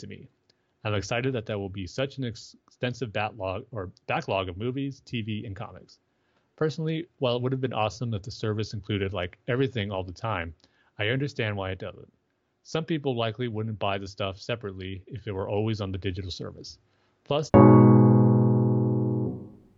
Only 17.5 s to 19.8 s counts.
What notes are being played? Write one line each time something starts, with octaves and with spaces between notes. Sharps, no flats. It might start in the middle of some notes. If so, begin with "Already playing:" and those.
G#2 B2 C#5